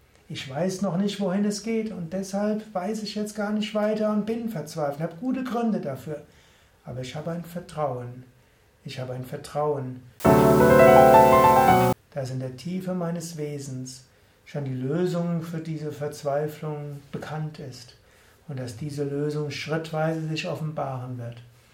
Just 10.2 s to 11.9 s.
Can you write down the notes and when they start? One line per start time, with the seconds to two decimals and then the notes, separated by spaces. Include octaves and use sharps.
10.25 D2 C3 F#3 A3 A4
10.60 B4
10.70 C5
10.79 E5
10.87 F#5
10.96 G5
11.14 A5
11.32 C6
11.44 A5
11.56 G5
11.68 B2 F#3 C4 F#5